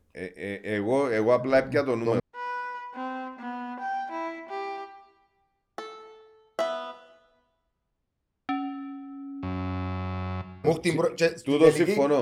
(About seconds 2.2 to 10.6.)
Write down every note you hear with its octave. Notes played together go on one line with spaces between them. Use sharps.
B4
C4
B3
G5
E4
G4
A4
B3 E5
C#4
F#2